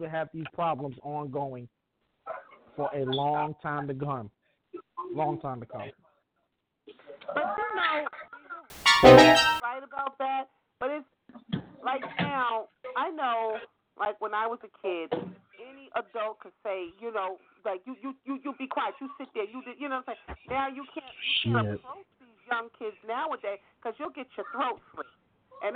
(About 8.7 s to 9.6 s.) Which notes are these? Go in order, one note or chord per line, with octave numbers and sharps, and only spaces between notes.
A#5 B5 C#6 D6 F6 A6
B1 C3 B3 C4 D#4
D#4 E5 G5 G#5 A#5 A#6
A#5 E6 G6